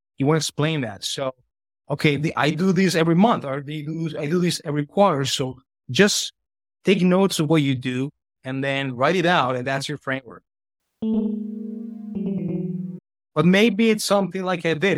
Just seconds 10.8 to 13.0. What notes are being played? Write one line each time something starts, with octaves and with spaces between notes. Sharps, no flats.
A3
G#3 A#3
F#3 G#3
F3 G3
E3 F#3
E3 F#3